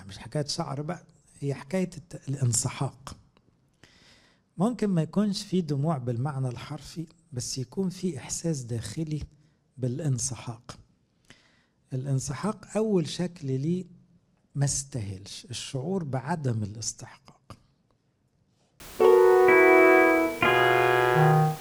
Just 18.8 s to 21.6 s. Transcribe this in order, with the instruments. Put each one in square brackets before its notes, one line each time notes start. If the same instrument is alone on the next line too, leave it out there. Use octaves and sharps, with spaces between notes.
[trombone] B3 [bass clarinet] F#4 [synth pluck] A4 A#4
[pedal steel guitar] E4
[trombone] B2 [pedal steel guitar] F4 G#4
[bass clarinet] D#3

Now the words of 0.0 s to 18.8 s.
مش حكاية شعر بقى هي حكاية الانسحاق. ممكن ما يكونش في دموع بالمعنى الحرفي بس يكون في إحساس داخلي بالانسحاق. الانسحاق أول شكل ليه ما استاهلش الشعور بعدم الاستحقاق.